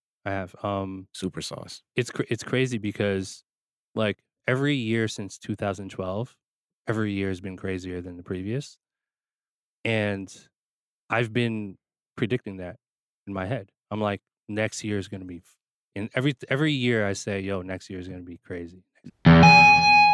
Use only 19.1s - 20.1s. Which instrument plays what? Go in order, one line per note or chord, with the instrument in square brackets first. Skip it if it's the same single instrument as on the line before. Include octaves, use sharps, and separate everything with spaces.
[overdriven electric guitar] E2
G#5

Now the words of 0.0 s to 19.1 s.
I have. Um, Super sauce. it's cr- it's crazy because like every year since 2012 every year has been crazier than the previous and i've been predicting that in my head i'm like next year is going to be f- and every every year i say yo next year is going to be crazy next